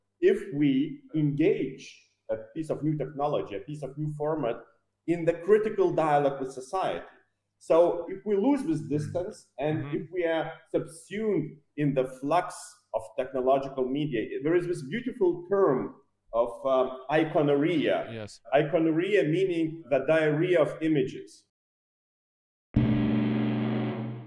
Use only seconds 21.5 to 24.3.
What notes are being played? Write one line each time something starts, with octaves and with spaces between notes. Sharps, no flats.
B2 A3 D4